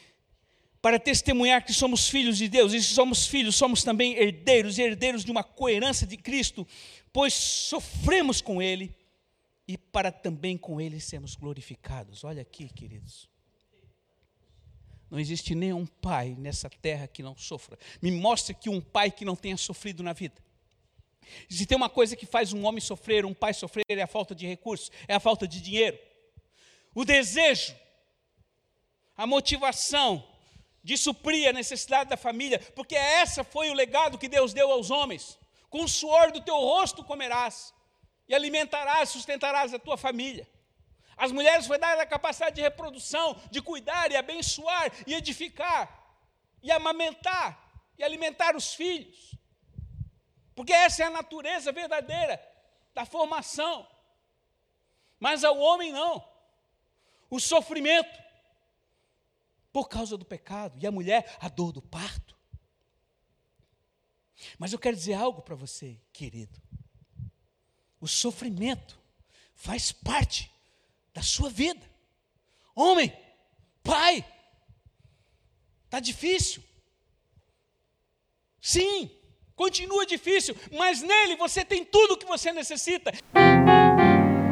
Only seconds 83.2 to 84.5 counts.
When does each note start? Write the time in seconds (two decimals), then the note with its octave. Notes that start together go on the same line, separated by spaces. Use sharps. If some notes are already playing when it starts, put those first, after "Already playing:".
83.34 E2 C3 F3 F4 G4
83.65 F#4 G#4
83.97 G2 D#3 G3 A#3 C#4 F4 G4